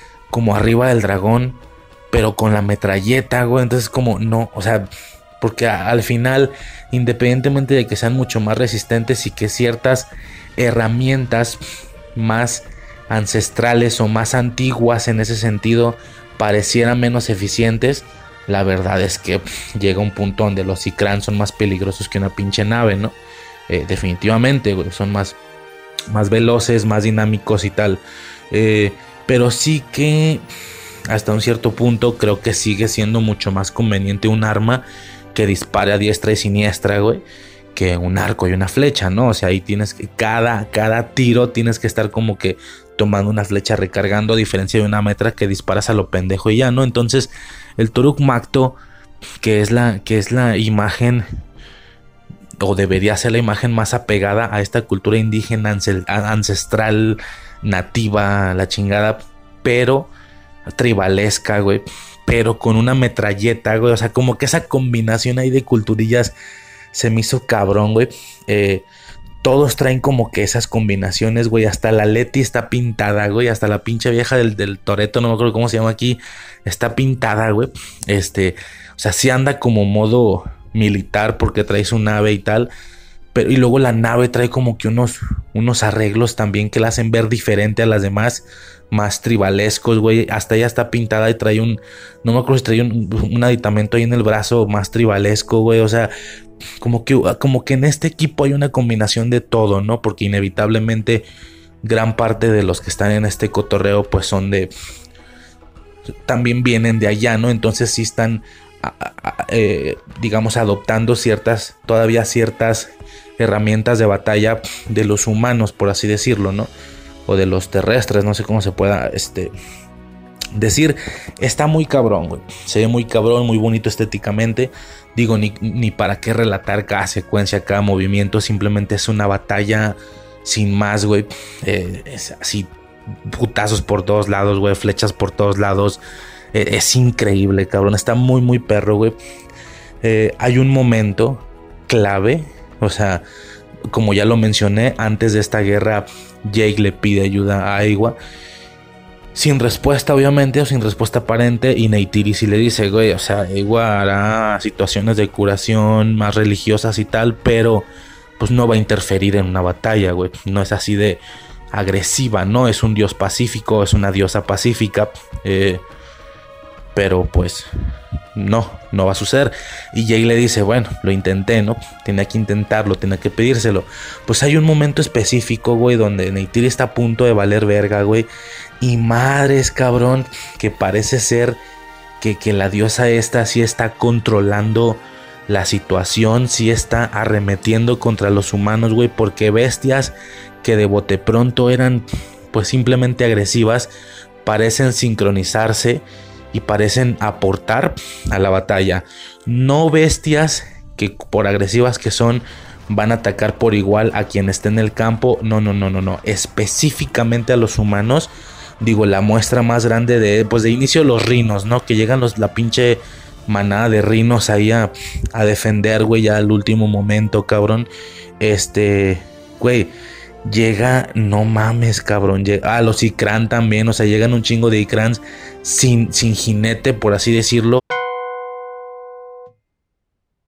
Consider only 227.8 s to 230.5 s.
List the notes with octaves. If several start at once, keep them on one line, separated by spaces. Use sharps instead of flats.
B4 F#5 C6